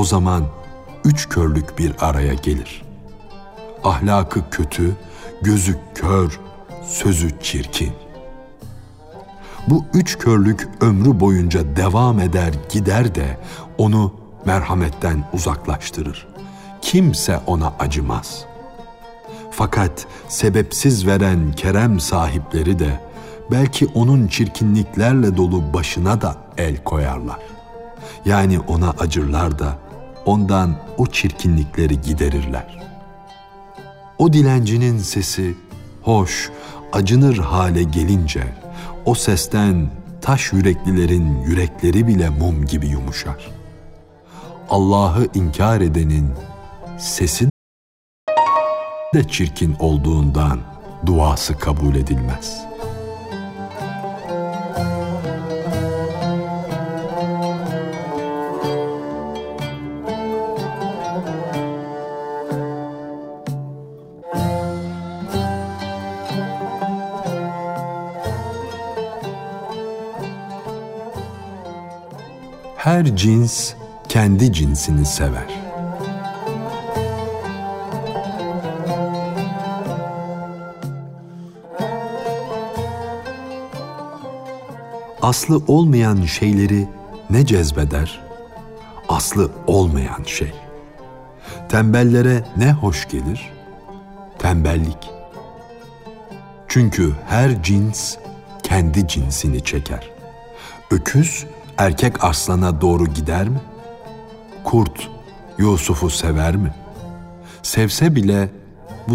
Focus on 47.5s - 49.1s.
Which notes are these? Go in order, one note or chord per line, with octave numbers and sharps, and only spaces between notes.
D#5
A#5
C#6
D#5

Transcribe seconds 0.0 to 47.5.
zaman üç körlük bir araya gelir. Ahlakı kötü, gözü kör, sözü çirkin. Bu üç körlük ömrü boyunca devam eder gider de onu merhametten uzaklaştırır. Kimse ona acımaz. Fakat sebepsiz veren kerem sahipleri de belki onun çirkinliklerle dolu başına da el koyarlar. Yani ona acırlar da ondan o çirkinlikleri giderirler. O dilencinin sesi hoş, acınır hale gelince o sesten taş yüreklilerin yürekleri bile mum gibi yumuşar. Allah'ı inkar edenin sesi